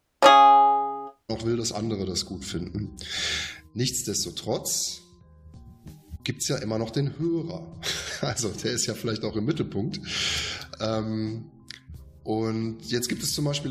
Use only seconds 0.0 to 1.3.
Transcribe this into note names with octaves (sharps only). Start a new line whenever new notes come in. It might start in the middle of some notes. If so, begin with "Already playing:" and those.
C#3 C#4 G#4